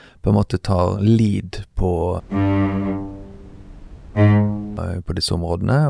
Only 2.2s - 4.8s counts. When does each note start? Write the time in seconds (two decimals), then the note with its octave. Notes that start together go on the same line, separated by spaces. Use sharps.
2.32 G2
4.16 G#2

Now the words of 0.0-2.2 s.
på en måte tar lead på,